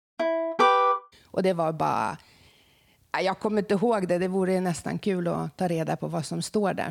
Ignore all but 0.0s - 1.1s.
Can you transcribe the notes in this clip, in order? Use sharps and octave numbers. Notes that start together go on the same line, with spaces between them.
E4
G4 B4 D6